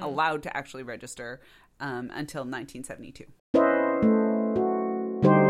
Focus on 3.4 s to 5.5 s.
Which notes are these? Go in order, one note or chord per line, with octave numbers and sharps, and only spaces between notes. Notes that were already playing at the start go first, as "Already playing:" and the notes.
C#4 E4 B4 C5 D#5 E5
A3
F#4
D3 G3 D#4 G4 C5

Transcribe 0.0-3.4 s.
mm. allowed to actually register um, until 1972.